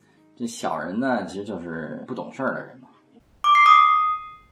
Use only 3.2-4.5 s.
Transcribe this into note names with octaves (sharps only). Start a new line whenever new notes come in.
D6
C7
D#6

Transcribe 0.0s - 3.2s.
这小人呢，其实就是不懂事儿的人嘛；